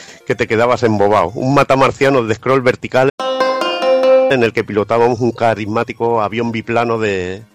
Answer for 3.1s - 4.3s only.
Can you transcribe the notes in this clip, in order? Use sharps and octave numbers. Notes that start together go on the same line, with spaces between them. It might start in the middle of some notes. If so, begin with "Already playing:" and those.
C4
C5
F4
C4
C4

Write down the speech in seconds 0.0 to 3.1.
que te quedabas embobado. Un matamarciano de scroll vertical